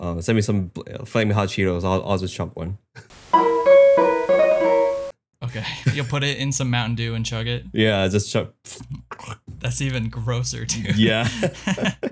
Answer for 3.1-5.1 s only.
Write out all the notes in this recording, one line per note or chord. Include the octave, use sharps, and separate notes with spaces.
E4 A#4 B5
C#5
E4 A#4 B4
C#5
D#5
C#5
E4 A#4